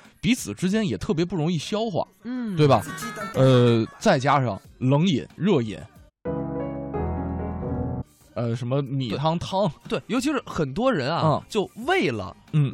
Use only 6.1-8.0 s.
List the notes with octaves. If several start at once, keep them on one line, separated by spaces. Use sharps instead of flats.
C#2 C#3 E3 B4
B4
C#5
E1 E2 B2 F#3 G#4
C#4
G#3
F#1 E2 B2 B3
C#4
B3